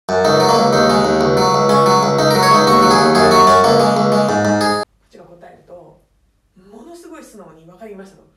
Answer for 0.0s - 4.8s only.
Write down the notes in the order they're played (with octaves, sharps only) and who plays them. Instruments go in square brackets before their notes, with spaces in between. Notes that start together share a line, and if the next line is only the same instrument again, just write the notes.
[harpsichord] F#2
C#2 D#4
F#3
A#3
C#2
D#2 D#4
G#3
D#2
C#2
F#3
C#2
C#2 C#4
F#3
C#2
C#2 D#4
A#4
F#3
C#5
C#2 D#4
D#2 F#4
F#3
G#4
D#2
F#2 G#4
F#3 F#4
F#2 C#4
C#2 A#3
G#3
C#2
G#3
G#2
G#2
G#4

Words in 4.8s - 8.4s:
こっちが答えるとものすごい素直に分かりましたと。